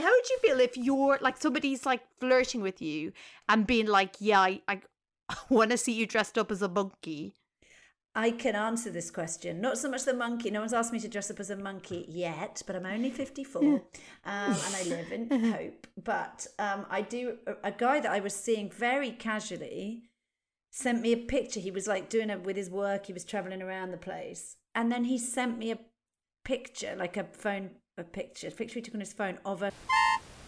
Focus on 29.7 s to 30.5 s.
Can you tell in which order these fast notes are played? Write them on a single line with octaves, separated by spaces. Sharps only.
C6 A5 A#5